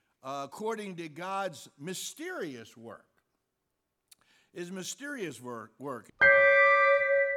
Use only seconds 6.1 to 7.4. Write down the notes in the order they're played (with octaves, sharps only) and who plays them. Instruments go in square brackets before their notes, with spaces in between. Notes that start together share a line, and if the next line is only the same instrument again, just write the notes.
[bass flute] C#5 [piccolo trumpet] D6 [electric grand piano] G6 C7 [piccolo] B6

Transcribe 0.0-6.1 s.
uh, according to God's mysterious work. His mysterious work, work.